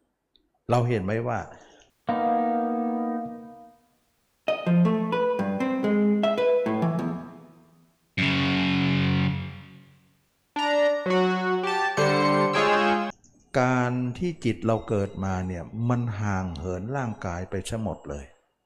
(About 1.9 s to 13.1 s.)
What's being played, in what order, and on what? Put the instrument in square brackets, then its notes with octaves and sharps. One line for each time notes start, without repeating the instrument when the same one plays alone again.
[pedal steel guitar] A#3 B3 D#4 [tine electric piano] F5
[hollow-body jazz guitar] D#5
F3
A3
B4
G2
C4
G#3
E5
B4
A2
E3
E2
[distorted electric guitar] F#2 C#3
[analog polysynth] D4 A#5
F#3 F#4
G4 A5
D3 G3 C5 C#7
G#3 F4 G#4 C#5 G5 E6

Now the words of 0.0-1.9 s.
เราเห็นไหมว่า